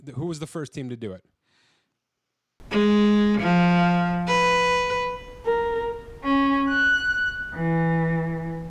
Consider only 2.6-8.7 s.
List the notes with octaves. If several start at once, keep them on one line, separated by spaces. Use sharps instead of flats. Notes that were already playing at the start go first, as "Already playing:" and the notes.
G#3
F3
B4
A#4
C#4
F#6
E3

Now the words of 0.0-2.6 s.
who was the first team to do it.